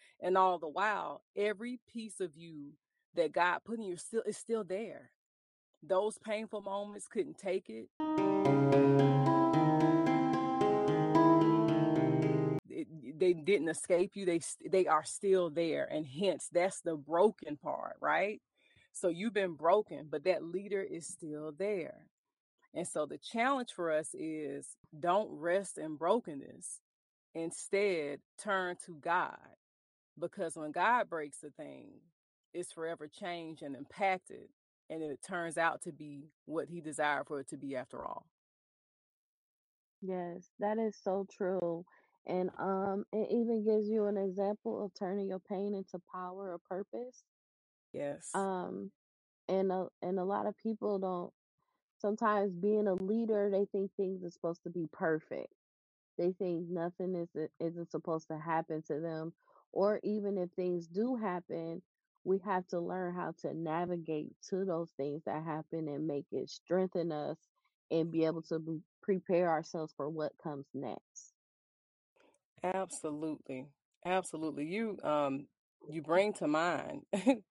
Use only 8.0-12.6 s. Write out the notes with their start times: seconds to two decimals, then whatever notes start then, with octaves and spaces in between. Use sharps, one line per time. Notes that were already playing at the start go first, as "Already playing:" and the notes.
Already playing: D#4
8.18 G3
8.45 C#3
8.72 C#3
8.99 C4
9.26 E4
9.53 D#3
9.80 E4
10.06 C4
10.33 C4
10.61 G#3
10.88 D#3
11.15 E4
11.41 A3
11.68 D#3
11.96 C3
12.22 G#3